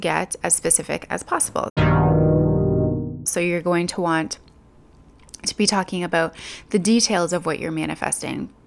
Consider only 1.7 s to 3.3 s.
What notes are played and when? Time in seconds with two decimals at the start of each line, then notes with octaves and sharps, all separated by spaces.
1.77 A#1 G2 B2 D#3